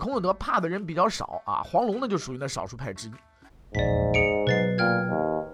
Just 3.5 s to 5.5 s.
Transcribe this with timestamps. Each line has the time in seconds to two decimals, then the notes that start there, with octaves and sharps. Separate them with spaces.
3.75 D#1 A#1 E2 G#2 D5 B6
4.14 G#4 C#7 D7
4.47 B2 F#3 B4 A6 C7
4.78 A#2 G5 F6 G#6
5.09 D#2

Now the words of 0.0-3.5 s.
孔有德怕的人比较少啊，黄龙呢就属于那少数派之一。